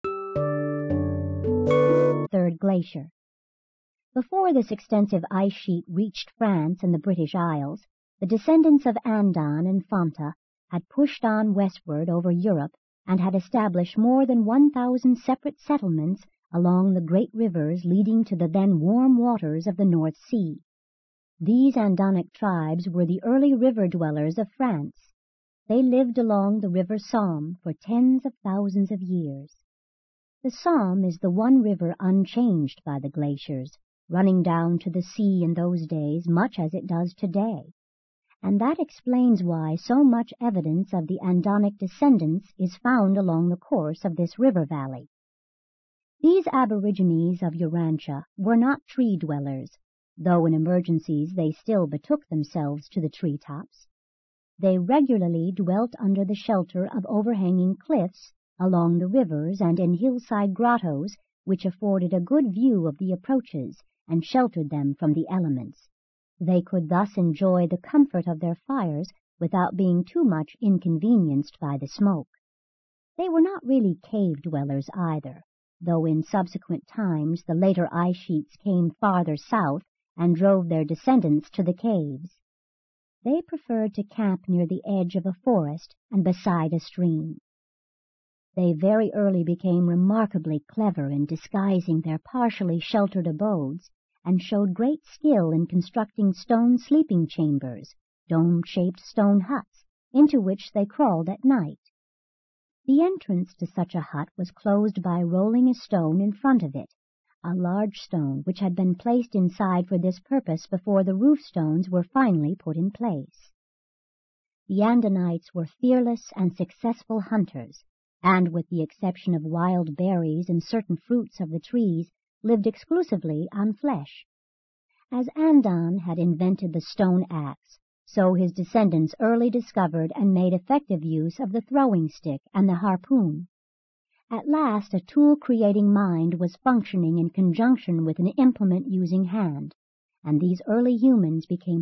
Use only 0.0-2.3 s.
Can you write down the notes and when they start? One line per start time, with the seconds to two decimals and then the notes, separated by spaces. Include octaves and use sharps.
0.04 G4 E6
0.36 D3 D5
0.90 F#2 D4 C#5
1.44 B3 A4
1.67 D3 B4 D5 C#6
1.86 D#4 F4 A#4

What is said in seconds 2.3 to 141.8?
third glacier. Before this extensive ice sheet reached France and the British Isles, the descendants of Andon and Fonta had pushed on westward over Europe and had established more than 1,000 separate settlements along the great rivers leading to the then warm waters of the North Sea. These Andonic tribes were the early river dwellers of France. They lived along the river Somme for tens of thousands of years. The Somme is the one river unchanged by the glaciers, running down to the sea in those days much as it does today. And that explains why so much evidence of the Andonic descendants is found along the course of this river valley. These aborigines of Urantia were not tree dwellers, though in emergencies they still betook themselves to the tree tops. They regularly dwelt under the shelter of overhanging cliffs along the rivers and in hillside grottos which afforded a good view of the approaches and sheltered them from the elements. They could thus enjoy the comfort of their fires without being too much inconvenienced by the smoke. They were not really cave dwellers either, though in subsequent times the later ice sheets came farther south and drove their descendants to the caves. They preferred to camp near the edge of a forest and beside a stream. They very early became remarkably clever in disguising their partially sheltered abodes and showed great skill in constructing stone sleeping chambers, dome-shaped stone huts, into which they crawled at night. The entrance to such a hut was closed by rolling a stone in front of it, a large stone which had been placed inside for this purpose before the roof stones were finally put in place. The Andonites were fearless and successful hunters, and with the exception of wild berries and certain fruits of the trees, lived exclusively on flesh. As Andon had invented the stone axe, so his descendants early discovered and made effective use of the throwing stick and the harpoon. At last a tool-creating mind was functioning in conjunction with an implement-using hand, and these early humans became